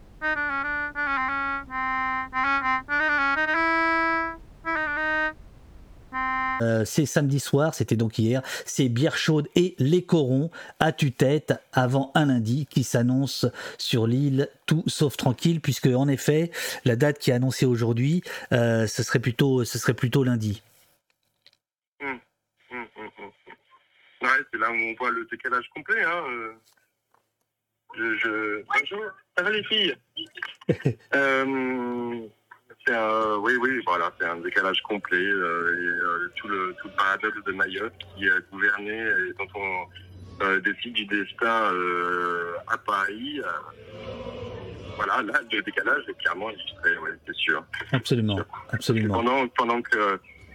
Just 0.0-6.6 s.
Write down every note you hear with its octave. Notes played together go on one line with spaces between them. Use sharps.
D#4
D4
C#4
D4
D4
C#4
C4
C#4
C4
C4
C#4
C4
D4
D#4
D4
C#4
D#4
D#4
E4
E4
D#4
D4
D#4
C4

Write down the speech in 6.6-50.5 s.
c'est samedi soir, c'était donc hier. C'est bière chaude et les corons à tue-tête avant un lundi qui s'annonce sur l'île tout sauf tranquille puisque en effet la date qui est annoncée aujourd'hui euh, ce serait plutôt ce serait plutôt lundi. Hum, hum, hum, ouais, c'est là où on voit le décalage complet. Hein. Euh. Je, je... Bonjour, ça va les filles? Euh, oui, oui, voilà, c'est un décalage complet. Euh, et, euh, tout, le, tout le paradoxe de Mayotte qui est gouverné et dont on euh, décide du destin euh, à Paris. Euh, voilà, là, le décalage est clairement illustré, ouais, c'est sûr. Absolument, absolument. Pendant, pendant que